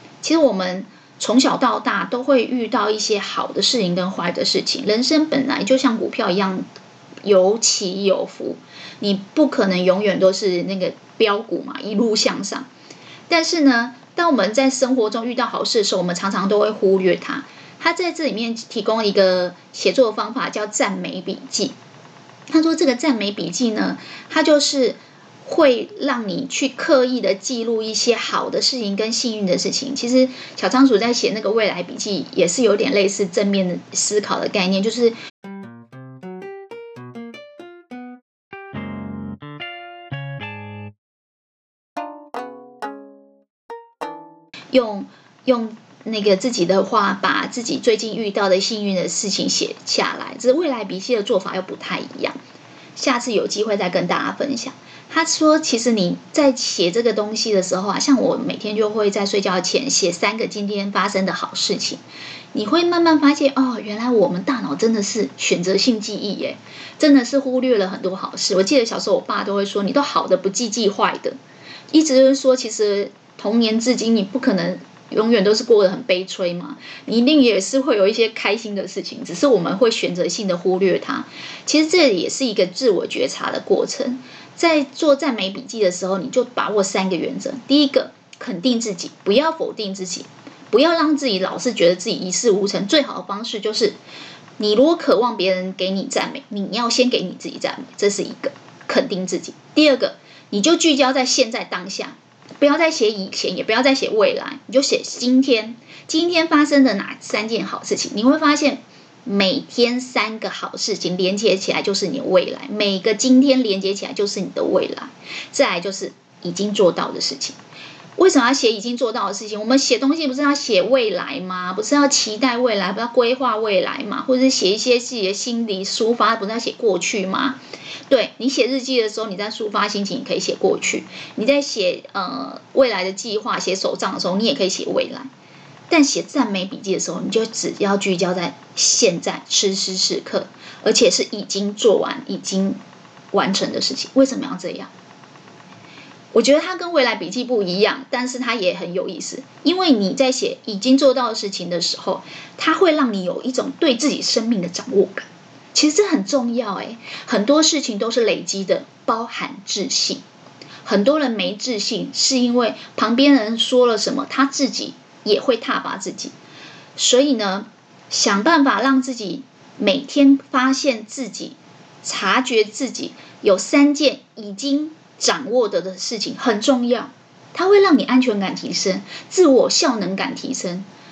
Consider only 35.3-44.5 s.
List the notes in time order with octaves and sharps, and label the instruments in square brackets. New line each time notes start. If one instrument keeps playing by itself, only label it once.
[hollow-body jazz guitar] G3
A#2
C3
F#3
G4
A#4
B2
A#3
D5
F4
B3
[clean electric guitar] G4
C#2 F#2 F#3 G#3 A#3 C5
D3
F4 D5 F5
C#3 C#4 C#5
G#2 G#4 D5 D#5 A5
[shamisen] D4 D#4 F4
C#3 B3 F#4
G#3 C#4
A#4
D#3 E3 D4